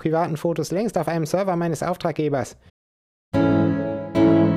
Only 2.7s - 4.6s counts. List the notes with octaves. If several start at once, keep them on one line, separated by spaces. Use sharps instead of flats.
G#2 E3 A3 C#4 E4
G#2 E3 A3 C#4 E4